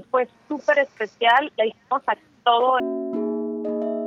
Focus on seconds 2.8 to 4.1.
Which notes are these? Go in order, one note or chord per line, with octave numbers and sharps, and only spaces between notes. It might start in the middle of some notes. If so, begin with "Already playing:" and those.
Already playing: A#3 C#4 F#4 E5
A#3 D#4 G#4
A#3 D#4 G#4 D#5
E5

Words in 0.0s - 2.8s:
fue súper especial. La hicimos aquí todo